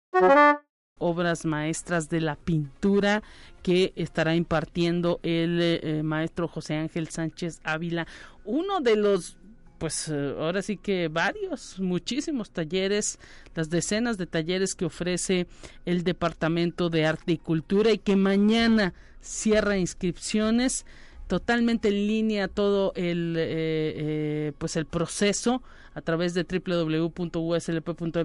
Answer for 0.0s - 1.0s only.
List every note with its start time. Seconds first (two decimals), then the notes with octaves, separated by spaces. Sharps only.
0.14 F#4
0.21 F#3
0.28 C#4
0.35 D4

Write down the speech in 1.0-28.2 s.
obras maestras de la pintura que estará impartiendo el eh, maestro José Ángel Sánchez Ávila, uno de los pues eh, ahora sí que varios, muchísimos talleres, las decenas de talleres que ofrece el Departamento de Arte y Cultura y que mañana cierra inscripciones totalmente en línea todo el eh, eh, pues el proceso a través de www.uslp.mx